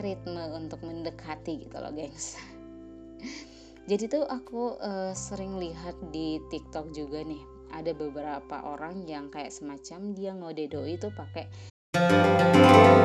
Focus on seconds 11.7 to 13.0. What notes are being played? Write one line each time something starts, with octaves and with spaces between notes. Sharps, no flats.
F3
G2
G2
F3
G2 C4
B3
G2 A3
F3